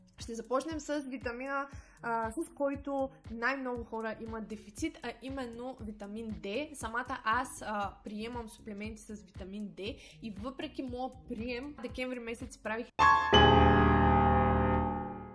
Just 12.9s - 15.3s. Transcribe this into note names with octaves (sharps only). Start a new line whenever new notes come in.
A5 C6 C#6 G#6
D#1 D2 G#4 F#7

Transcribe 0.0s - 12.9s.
Ще започнем с витамина, а, с който най-много хора имат дефицит, а именно витамин D. Самата аз а, приемам суплементи с витамин D и въпреки моя прием, декември месец правих